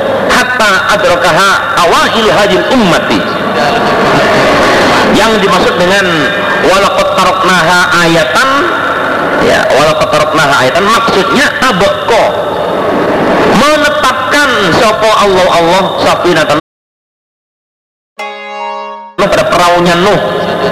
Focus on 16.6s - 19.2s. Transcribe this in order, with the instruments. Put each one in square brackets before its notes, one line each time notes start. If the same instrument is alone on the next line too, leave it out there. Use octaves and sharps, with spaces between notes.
[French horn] G#3 [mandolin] G#4 [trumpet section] C#5 [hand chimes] D#5
[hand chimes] A#5